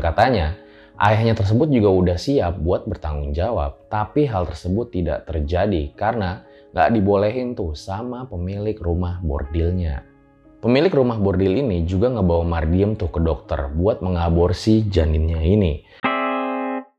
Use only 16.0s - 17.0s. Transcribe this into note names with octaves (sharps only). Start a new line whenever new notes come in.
C4 G#4 C5 D5 E5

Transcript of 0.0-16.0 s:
katanya Ayahnya tersebut juga udah siap buat bertanggung jawab, tapi hal tersebut tidak terjadi karena nggak dibolehin tuh sama pemilik rumah bordilnya. Pemilik rumah bordil ini juga ngebawa Mardiem tuh ke dokter buat mengaborsi janinnya ini.